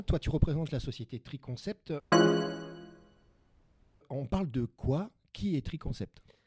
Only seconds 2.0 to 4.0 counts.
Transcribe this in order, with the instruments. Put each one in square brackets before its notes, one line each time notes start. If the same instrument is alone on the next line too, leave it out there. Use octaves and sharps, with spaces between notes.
[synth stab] E3 F3 G#3 C#4 F#6